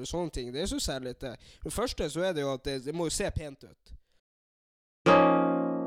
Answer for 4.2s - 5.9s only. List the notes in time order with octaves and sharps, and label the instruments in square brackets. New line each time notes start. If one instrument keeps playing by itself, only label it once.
[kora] F3 A#3 C#4 D#4